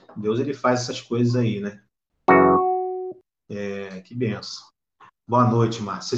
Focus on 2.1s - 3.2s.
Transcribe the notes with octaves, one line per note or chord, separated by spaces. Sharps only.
F#2 C#3 E3 F#4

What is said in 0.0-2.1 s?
Deus ele faz essas coisas aí, né?